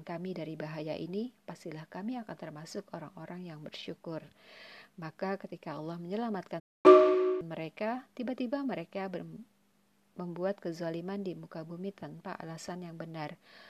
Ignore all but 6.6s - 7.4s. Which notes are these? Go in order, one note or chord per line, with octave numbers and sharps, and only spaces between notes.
D#4 F#4 D#5 D6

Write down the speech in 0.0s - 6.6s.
kami dari bahaya ini, pastilah kami akan termasuk orang-orang yang bersyukur. Maka ketika Allah menyelamatkan